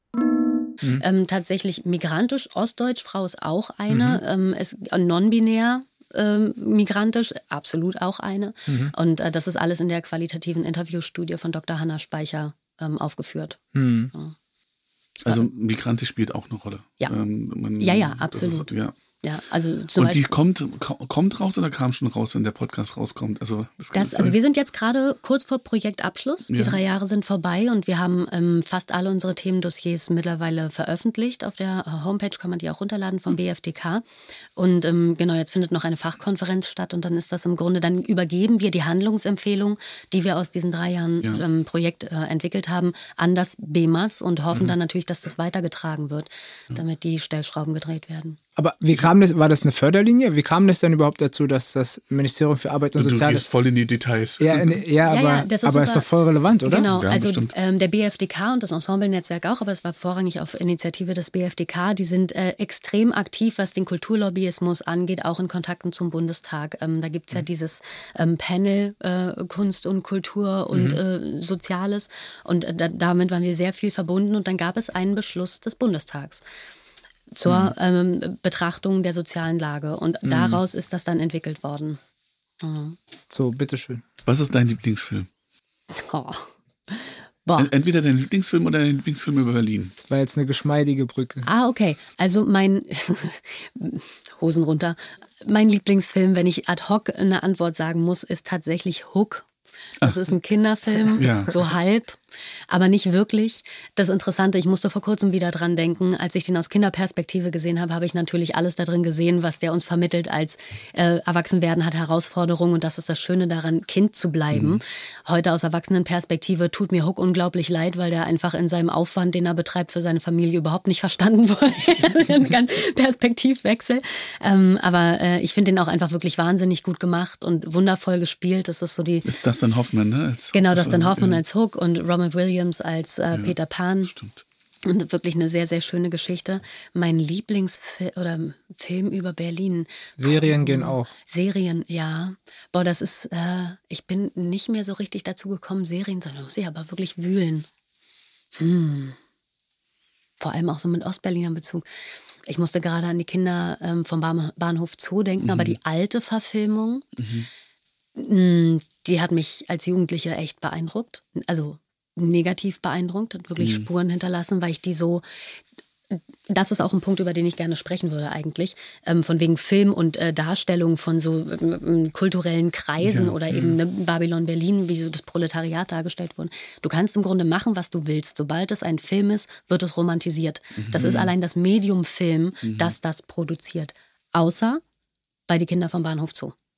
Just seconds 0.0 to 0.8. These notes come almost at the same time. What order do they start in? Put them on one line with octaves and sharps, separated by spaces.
A#3 B3 D#4